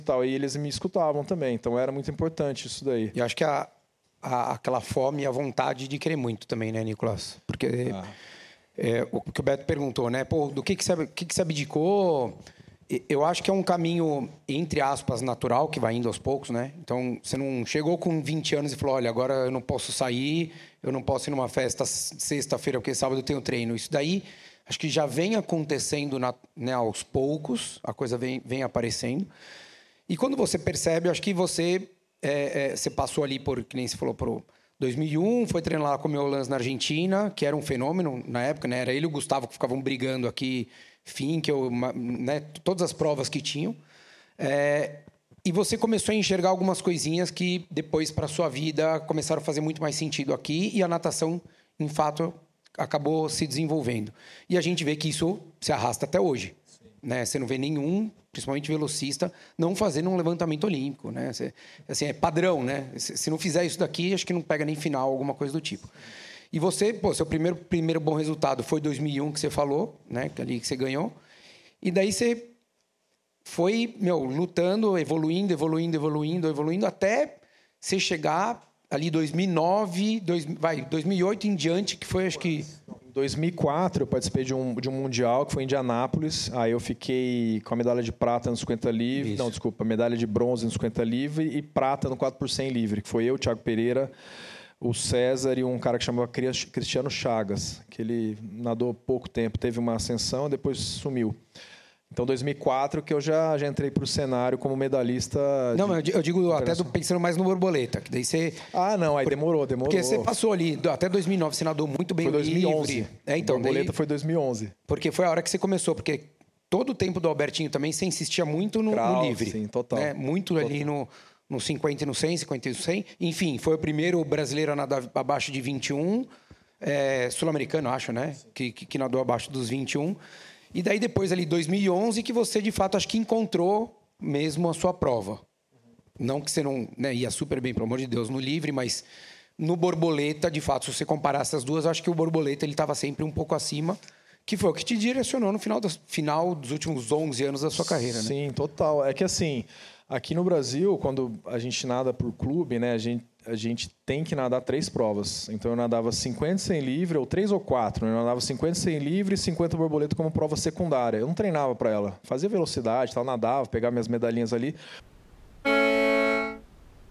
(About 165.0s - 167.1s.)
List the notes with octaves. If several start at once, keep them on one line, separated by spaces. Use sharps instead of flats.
A3 C#4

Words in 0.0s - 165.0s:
e tal, e eles me escutavam também. Então, era muito importante isso daí. E acho que a, a, aquela fome e a vontade de querer muito também, né, Nicolas? Porque ah. é, o que o Beto perguntou, né? Pô, do que, que, você, que, que você abdicou? Eu acho que é um caminho, entre aspas, natural, que vai indo aos poucos, né? Então, você não chegou com 20 anos e falou: olha, agora eu não posso sair, eu não posso ir numa festa sexta-feira, porque sábado eu tenho treino. Isso daí, acho que já vem acontecendo na, né, aos poucos, a coisa vem, vem aparecendo. E quando você percebe, acho que você é, é, você passou ali por, que nem você falou, por 2001, foi treinar lá com o meu lance na Argentina, que era um fenômeno na época, né? Era ele e o Gustavo que ficavam brigando aqui, fim, que eu, né? Todas as provas que tinham. É, E você começou a enxergar algumas coisinhas que depois para sua vida começaram a fazer muito mais sentido aqui e a natação, em fato, acabou se desenvolvendo. E a gente vê que isso se arrasta até hoje. Né? Você não vê nenhum, principalmente velocista, não fazendo um levantamento olímpico. Né? Assim, é padrão, né? Se não fizer isso daqui, acho que não pega nem final, alguma coisa do tipo. E você, pô, seu primeiro, primeiro bom resultado foi 2001 que você falou, né? Ali que você ganhou. E daí você foi, meu, lutando, evoluindo, evoluindo, evoluindo, evoluindo, até você chegar ali 2009, dois, vai, 2008 em diante, que foi, acho que... Em 2004 eu participei de um, de um mundial que foi em Indianápolis. Aí eu fiquei com a medalha de prata no 50 livre, Isso. não, desculpa, medalha de bronze no 50 livre e prata no 4 por 100 livre, que foi eu, Thiago Pereira, o César e um cara que chamava Cristiano Chagas, que ele nadou pouco tempo, teve uma ascensão, depois sumiu. Então, 2004 que eu já, já entrei para o cenário como medalhista. Não, mas eu digo até do, pensando mais no borboleta, que daí você. Ah, não, aí demorou, demorou. Porque você passou ali até 2009, você nadou muito bem foi 2011. livre. É, então, borboleta daí, foi 2011. Porque foi a hora que você começou, porque todo o tempo do Albertinho também você insistia muito no, Crau, no livre. Sim, total. Né? Muito total. ali no, no 50 e no 100, 50 e no 100. Enfim, foi o primeiro brasileiro a nadar abaixo de 21. É, Sul-americano, acho, né? Que, que, que nadou abaixo dos 21. E daí depois ali 2011 que você de fato acho que encontrou mesmo a sua prova. Não que você não né, ia super bem, pelo amor de Deus, no livre, mas no borboleta, de fato, se você comparar essas duas, acho que o borboleta ele estava sempre um pouco acima, que foi o que te direcionou no final, final dos últimos 11 anos da sua carreira, Sim, né? Sim, total. É que assim, aqui no Brasil, quando a gente nada por clube, né, a gente a gente tem que nadar três provas. Então eu nadava 50 sem livre, ou três ou quatro. Né? Eu nadava 50 sem livre e 50 borboleta como prova secundária. Eu não treinava para ela. Fazia velocidade, tal, nadava, pegava minhas medalhinhas ali,